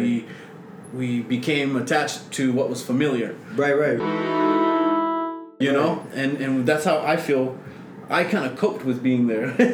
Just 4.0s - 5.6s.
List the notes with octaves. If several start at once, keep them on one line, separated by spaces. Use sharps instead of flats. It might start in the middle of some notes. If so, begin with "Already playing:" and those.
Already playing: E3 G#3 D#4 F#4 A4
E4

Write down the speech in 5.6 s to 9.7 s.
You right. know, and and that's how I feel. I kind of coped with being there.